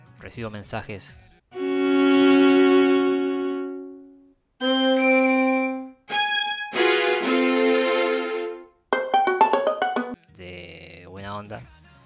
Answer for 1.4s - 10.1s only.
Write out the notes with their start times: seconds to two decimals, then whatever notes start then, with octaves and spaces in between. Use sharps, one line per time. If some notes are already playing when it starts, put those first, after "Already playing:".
1.57 C#4 F#4
4.62 C4 G6
4.99 D7
6.10 G#5
6.75 F4 F#4 G#4 B4
7.23 C4 F4 A4
8.93 C5
9.14 G5
9.27 F#4
9.41 A5
9.53 C#5
9.67 D#5
9.82 F#5
9.96 B3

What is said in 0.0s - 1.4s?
recibo mensajes